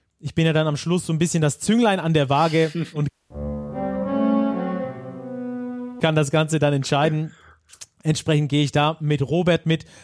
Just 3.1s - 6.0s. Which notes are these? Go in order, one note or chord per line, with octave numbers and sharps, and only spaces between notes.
D2
G3 C4
A3 C#4
F#3 C4
C3
B3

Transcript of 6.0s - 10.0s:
kann das Ganze dann entscheiden. Entsprechend gehe ich da mit Robert mit,